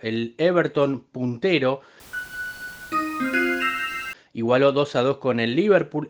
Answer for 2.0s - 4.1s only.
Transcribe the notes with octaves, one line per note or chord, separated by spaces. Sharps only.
F#6
D#4 D#6 D#7
C4 F6
F4 F#6 G#6 C7 D#7
E6 G6 A#6 C7 E7 F7